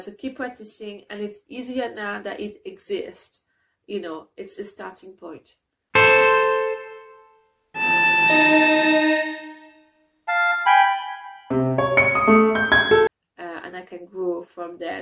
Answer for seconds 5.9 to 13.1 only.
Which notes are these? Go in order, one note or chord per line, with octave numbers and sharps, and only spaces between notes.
A4 C5
A5
D#4 A#6
F5 A5
G5 G#5 B5
C3
C#5
C#7
D#6
A3
G6
G#6
A4